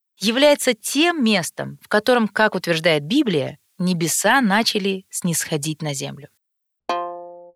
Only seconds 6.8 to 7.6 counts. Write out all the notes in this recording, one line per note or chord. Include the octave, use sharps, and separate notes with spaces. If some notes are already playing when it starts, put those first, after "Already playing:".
F3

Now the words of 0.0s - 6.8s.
является тем местом, в котором, как утверждает Библия, небеса начали снисходить на землю.